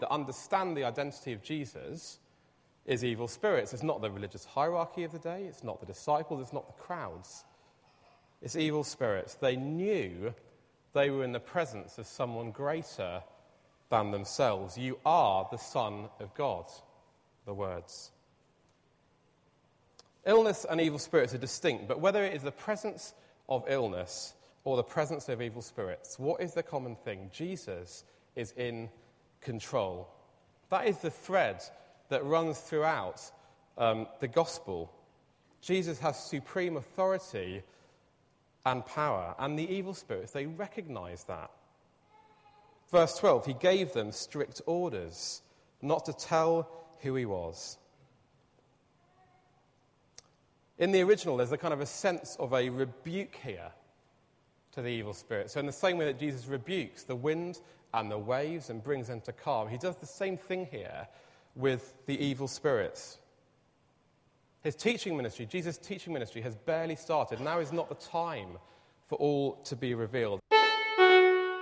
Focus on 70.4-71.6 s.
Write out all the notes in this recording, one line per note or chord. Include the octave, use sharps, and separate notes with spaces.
A4
F#4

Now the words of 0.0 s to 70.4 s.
that understand the identity of Jesus is evil spirits. It's not the religious hierarchy of the day, it's not the disciples, it's not the crowds. It's evil spirits. They knew they were in the presence of someone greater than themselves. You are the Son of God, the words. Illness and evil spirits are distinct, but whether it is the presence of illness or the presence of evil spirits, what is the common thing? Jesus is in control. That is the thread that runs throughout um, the gospel. Jesus has supreme authority and power, and the evil spirits, they recognize that. Verse 12, he gave them strict orders not to tell who he was. In the original, there's a kind of a sense of a rebuke here to the evil spirit. So, in the same way that Jesus rebukes the wind and the waves and brings them to calm, he does the same thing here with the evil spirits. His teaching ministry, Jesus' teaching ministry, has barely started. Now is not the time for all to be revealed,